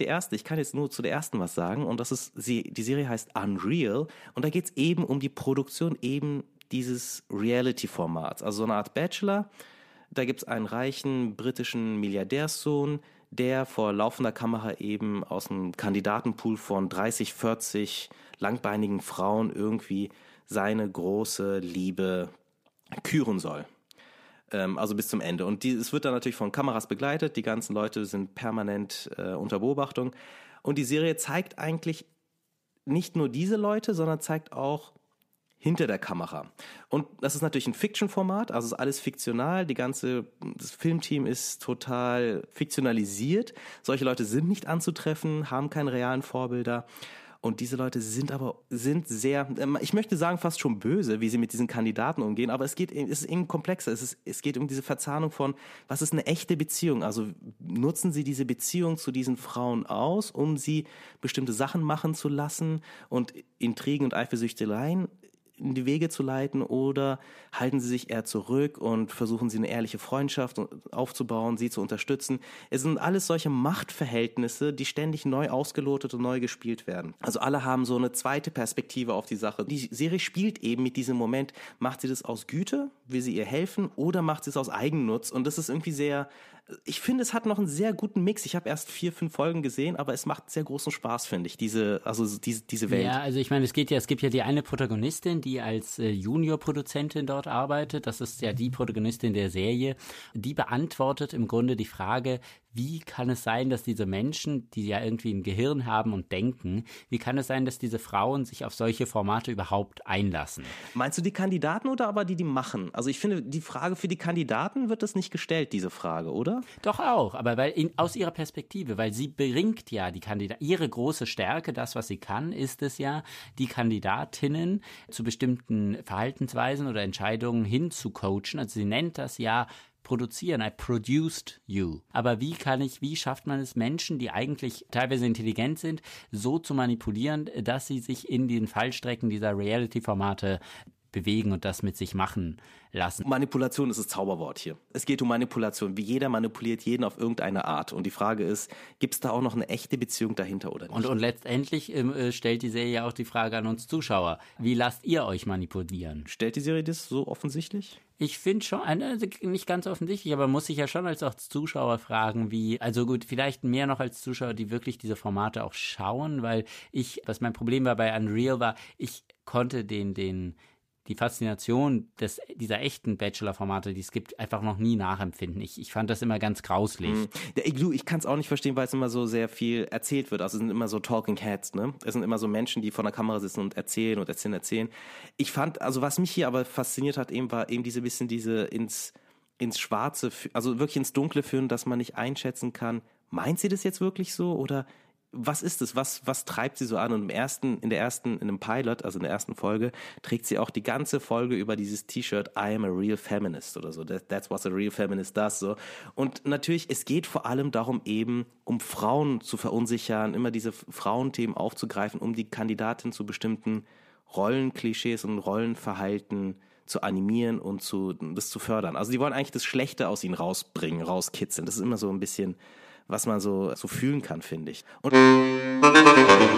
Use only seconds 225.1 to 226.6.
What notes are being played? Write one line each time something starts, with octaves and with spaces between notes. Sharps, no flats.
C3
D3
D#3
D3
C3
G2
A2